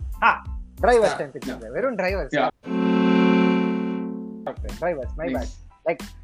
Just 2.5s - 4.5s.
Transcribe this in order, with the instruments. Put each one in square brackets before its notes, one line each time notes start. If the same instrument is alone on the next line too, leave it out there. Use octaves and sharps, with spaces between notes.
[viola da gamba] F#3 A3 C4